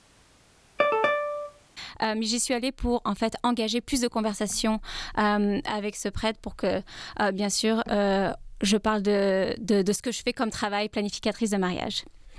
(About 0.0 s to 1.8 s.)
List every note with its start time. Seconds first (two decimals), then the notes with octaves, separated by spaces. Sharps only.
0.80 D5
0.92 A4
1.04 D5